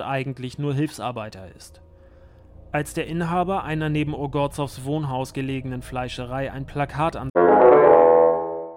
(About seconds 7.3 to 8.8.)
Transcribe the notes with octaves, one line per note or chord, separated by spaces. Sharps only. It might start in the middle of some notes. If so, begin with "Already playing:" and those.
F2
G#2
B2
D3
E2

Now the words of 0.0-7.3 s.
eigentlich nur Hilfsarbeiter ist. Als der Inhaber einer neben Ogorzows Wohnhaus gelegenen Fleischerei ein Plakat an